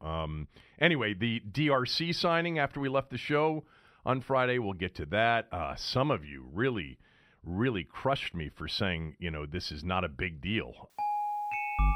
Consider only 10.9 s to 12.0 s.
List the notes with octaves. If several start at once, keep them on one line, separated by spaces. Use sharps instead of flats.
G#5
C#7 D#7 E7
G1 D6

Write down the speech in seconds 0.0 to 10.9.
Um, anyway, the DRC signing after we left the show on Friday, we'll get to that. Uh, some of you really really crushed me for saying, you know, this is not a big deal.